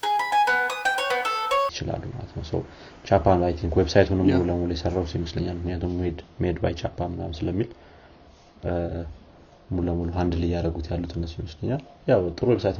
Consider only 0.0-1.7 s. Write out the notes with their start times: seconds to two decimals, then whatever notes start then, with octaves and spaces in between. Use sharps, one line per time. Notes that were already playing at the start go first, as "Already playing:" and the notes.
0.03 G#4
0.19 B5
0.32 G#5
0.47 B3
0.70 D#6
0.85 G5
0.98 C#5
1.10 B3
1.25 A4
1.51 C#5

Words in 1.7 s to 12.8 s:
ይችላሉ ማለት ነው። ቻፓን I think website ኡን ሙሉ ለሙሉ የሰራው ይመስለኛል። ምክንያቱም made by ቻፓ ምናምን ስለሚል ሙሉ ለሙሉ አንድ ላይ ያደረጉት ያሉት እነሱ ይመስለኛል። ያው ጥሩ website